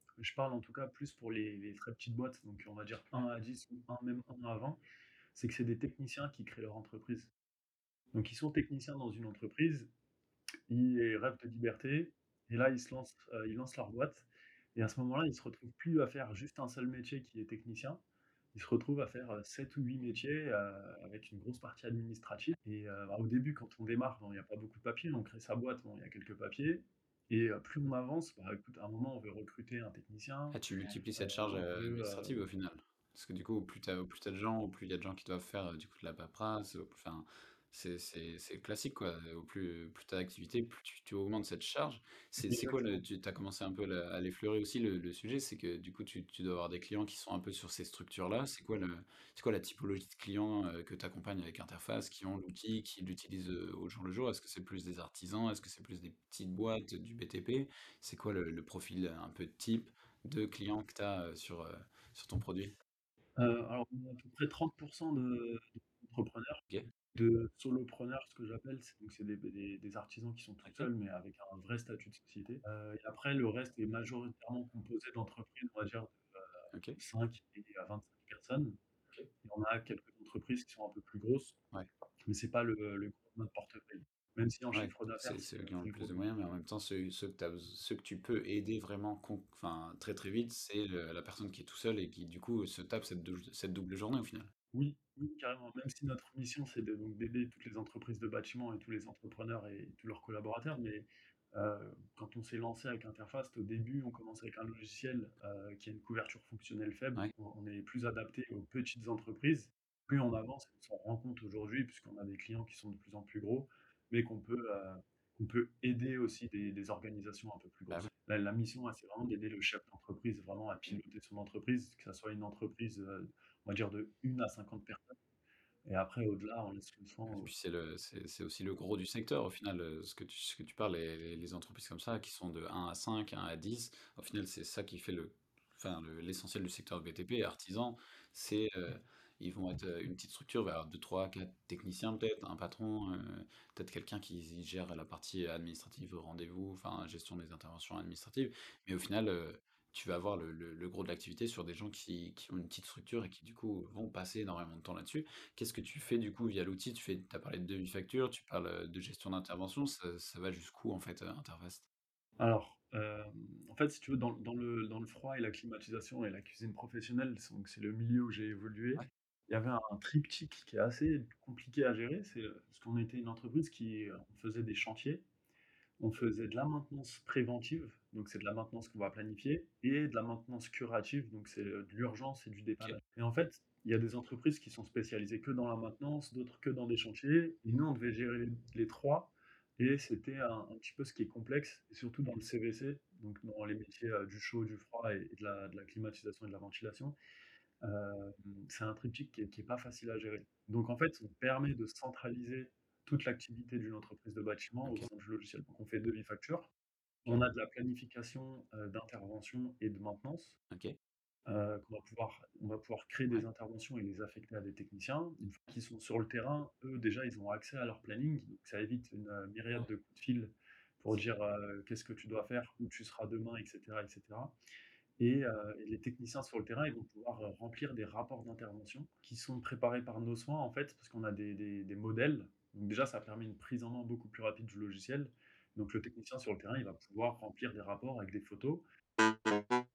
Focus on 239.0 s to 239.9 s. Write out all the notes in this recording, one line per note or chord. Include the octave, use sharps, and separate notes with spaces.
A2
A2
G#2
B2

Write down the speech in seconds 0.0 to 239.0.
je parle en tout cas plus pour les très petites boîtes, donc on va dire 1 à 10 ou 1 même 1 à 20, c'est que c'est des techniciens qui créent leur entreprise. Donc ils sont techniciens dans une entreprise, ils rêvent de liberté et là, ils se lancent, heu, ils lancent leur boîte et à ce moment-là, ils se retrouvent plus à faire juste un seul métier qui est technicien. Ils se retrouvent à faire, heu, 7 ou 8 métiers, avec une grosse partie administrative et bah, au début, quand on démarre, il y a pas beaucoup de papiers, on crée sa boîte, il y a quelques papiers et plus on avance, bah, écoute, à un moment, on veut recruter un technicien, Ah, tu multiplies cette charge, administrative, au final? Parce que, du coup, plus tu as plus as de gens, au plus il y a de gens qui doivent faire, du coup, de la paperasse, enfin, c'est classique, quoi. Au plus plus tu as d'activité, plus tu tu augmentes cette charge. C'est quoi le tu as commencé un peu à l'effleurer aussi le le sujet, c'est que, du coup, tu tu dois avoir des clients qui sont un peu sur ces structures-là. C'est quoi le quoi la typologie de clients, heu, que tu accompagnes avec Interface, qui ont l'outil, qui l'utilisent, heu, au jour le jour? Est-ce que c'est plus des artisans? Est-ce que c'est plus des petites boîtes, du BTP? C'est quoi le le profil, un peu type de clients que tu as, heu, sur, sur ton produit? Alors on a à peu près 30 de d'entrepreneurs, OK. De solopreneurs, ce que j'appelle, c'est donc c'est des b des des artisans qui sont tout seuls, mais avec un vrai statut de société. Heu, et après le reste est majoritairement composé d'entreprises, on va dire, de, heu, OK. 5 et à 25 personnes. OK. Et on a quelques entreprises qui sont un peu plus grosses, Ouais. mais c'est pas le le gros de notre portefeuille. Même si en Ouais, chiffre d'affaires, c'est c'est, c'est eux heu, qui ont le plus de moyens, mais en même temps, ceux ceux que tu ceux que peux aider vraiment enfin, très, très vite, c'est la personne qui est tout seul et qui, du coup, se tape cette double journée, au final. Oui, oui, carrément. Même si notre mission, c'est de donc d'aider toutes les entreprises de bâtiment et tous les entrepreneurs et tous leurs collaborateurs, mais quand on s'est lancé avec Interfast, au début, on commence avec un logiciel, qui a une couverture fonctionnelle faible. Ouais. On est plus adapté aux petites entreprises. Plus on avance, on s'en rend compte aujourd'hui, puisqu'on a des clients qui sont de plus en plus gros, mais qu'on peut, qu'on peut aider aussi des des organisations un peu plus Bah grosses. La la mission, ouais, c'est vraiment d'aider le chef d'entreprise vraiment à piloter son entreprise, que ça soit une entreprise, heu, on va dire de 1 à 50 personnes. Et après au-delà, on laisse le soin Et puis c'est aussi le gros du secteur au final, heu, ce que tu ce que tu parles, les les entreprises comme ça qui sont de un à 5, un à 10, au final, c'est ça qui fait le enfin le l'essentiel du secteur BTP, artisan, c'est, heu, ils vont être, heu, une petite structure, va y avoir 2-3-4 techniciens peut-être, un patron, heu, peut-être quelqu'un qui gère la partie administrative, rendez-vous, enfin gestion des interventions administratives. Mais au final, heu, tu vas avoir le le le gros de l'activité sur des gens qui qui ont une petite structure et qui du coup vont passer énormément de temps là-dessus. Qu'est-ce que tu fais du coup via l'outil? Tu fais as parlé de devis-facture, tu parles, de gestion d'intervention, ça ça va jusqu'où en fait, Interfast? alors, en fait, si tu veux, dans dans le dans le froid et la climatisation et la cuisine professionnelle, c'est donc c'est le milieu où j'ai évolué. Ouais, Il y avait un triptyque qui est assez compliqué à gérer, c'est, heu, parce qu'on était une entreprise qui, on faisait des chantiers On faisait de la maintenance préventive, donc c'est de la maintenance qu'on va planifier, et de la maintenance curative, donc c'est, heu, de l'urgence et du dépannage. Et en fait, il y a des entreprises qui sont spécialisées que dans la maintenance, d'autres que dans des chantiers, et nous, on devait gérer les les 3 et c'était un un petit peu ce qui est complexe, et surtout dans le CVC, donc dans les métiers, du chaud, du froid et et de la de la climatisation et de la ventilation. C'est un triptyque qui est qui est pas facile à gérer. Donc en fait, on permet de centraliser toute l'activité d'une entreprise de bâtiment au OK, sein du logiciel. Donc on fait devis-facture, on a de la planification, heu, d'intervention et de maintenance, OK, heu, qu'on va pouvoir on va pouvoir créer des ouais, interventions et les affecter à des techniciens. Une fois qu'ils sont sur le terrain, eux, déjà, ils ont accès à leur planning, donc ça évite une, heu, myriade de coups de fil pour dire, heu: «Qu'est-ce que tu dois faire? Où tu seras demain?» et cetera et cetera. Et, heu, et les techniciens sur le terrain, ils vont pouvoir, heu, remplir des rapports d'intervention qui sont préparés par nos soins, en fait, parce qu'on a des des des modèles. Donc déjà, ça permet une prise en main beaucoup plus rapide du logiciel. Donc le technicien sur le terrain, il va pouvoir remplir des rapports avec des photos